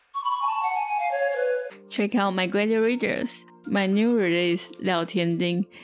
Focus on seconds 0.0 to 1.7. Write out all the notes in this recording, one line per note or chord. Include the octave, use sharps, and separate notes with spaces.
C#6
B5
C#6
G#5
A5
F#5
G#5
G#5
F5
C#5
C#5
B4